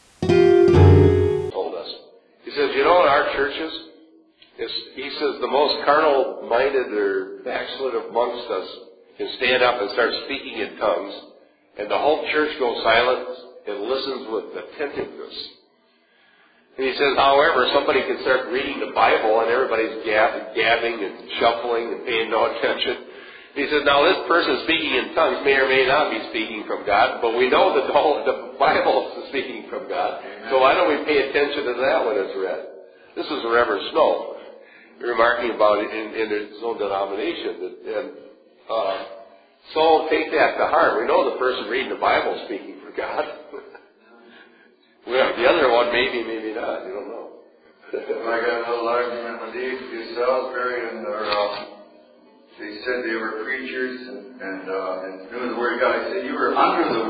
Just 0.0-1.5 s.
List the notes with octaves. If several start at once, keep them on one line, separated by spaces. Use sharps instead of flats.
F#4
F4 G4
G4
F#2 D3 F#3 F#4 G#4